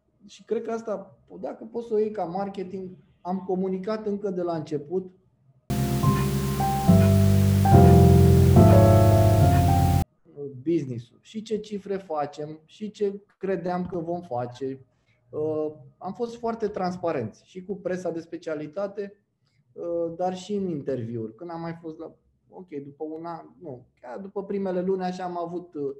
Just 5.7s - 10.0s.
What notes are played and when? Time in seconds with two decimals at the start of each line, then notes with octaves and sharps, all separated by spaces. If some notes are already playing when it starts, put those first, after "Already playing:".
Already playing: C#2 C3 F3
6.03 C#2 C#3 G3 C6
6.60 G5
6.88 G1 G2 G3 E5
7.65 G5
7.72 F1 F2 C3 E3 G3 F5
8.56 G#1 G#2 F3 G#3 E5
8.72 C#5
8.84 E5
9.11 E5
9.40 F1 F2 C#3 F5
9.68 G5